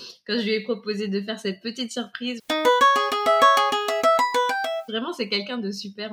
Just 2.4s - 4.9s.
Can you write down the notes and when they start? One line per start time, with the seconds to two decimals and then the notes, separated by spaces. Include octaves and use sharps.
2.50 D#4
2.65 B4
2.81 C#5
2.96 G#4
3.12 G#4
3.26 E5
3.42 C#5
3.57 G#4
3.72 G#4
3.88 E5
4.03 E5
4.19 B5
4.34 B4
4.49 G5
4.64 E5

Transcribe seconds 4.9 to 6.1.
Vraiment, c'est quelqu'un de super.